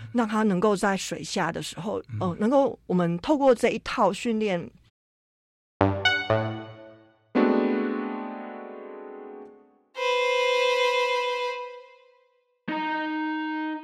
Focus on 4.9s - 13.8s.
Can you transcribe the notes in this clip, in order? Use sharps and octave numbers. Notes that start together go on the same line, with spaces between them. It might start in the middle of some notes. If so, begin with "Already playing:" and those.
G2
F#5
A2
G#3 A3 B3 C4 D4 F#4
B4 C5
D#4 A#5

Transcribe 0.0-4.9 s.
让他能够在水下的时候，呃，能够我们透过这一套训练